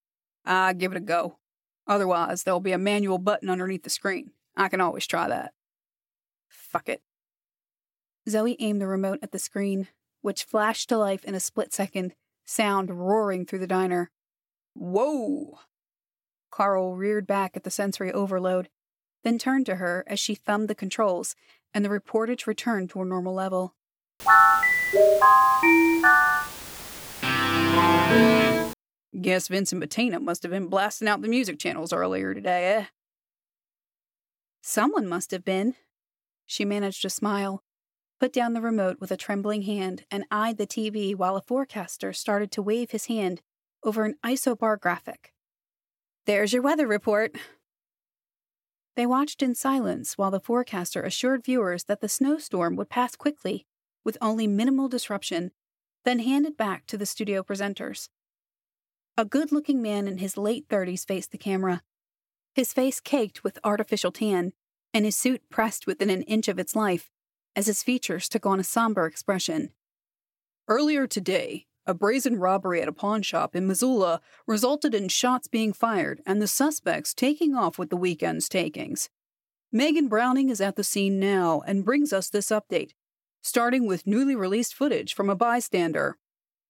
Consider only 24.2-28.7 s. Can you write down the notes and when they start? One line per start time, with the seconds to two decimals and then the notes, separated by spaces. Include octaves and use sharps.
24.26 G5 A5 C#6 E6 F#6 A6
24.63 B6
24.93 G4 G#4 D5 D#5
25.21 G5 C6 D#6 G#6
25.63 E4 A#5 A#6 D7
26.03 F#5 A5 D6 F#6 A6
27.23 G2 C3 E3 G4
27.73 F3
28.10 D#2 E4 A4 B4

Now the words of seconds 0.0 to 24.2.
Ah, give it a go. Otherwise, there'll be a manual button underneath the screen. I can always try that. Fuck it. Zoe aimed the remote at the screen, which flashed to life in a split second, sound roaring through the diner. Whoa! Carl reared back at the sensory overload, then turned to her as she thumbed the controls and the reportage returned to a normal level.